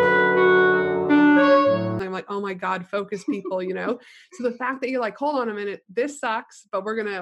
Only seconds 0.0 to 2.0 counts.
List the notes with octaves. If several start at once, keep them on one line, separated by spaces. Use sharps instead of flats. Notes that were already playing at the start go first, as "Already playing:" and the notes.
Already playing: F#2 D3 F#3 B4
F#4
D4
C#5
A2 F#3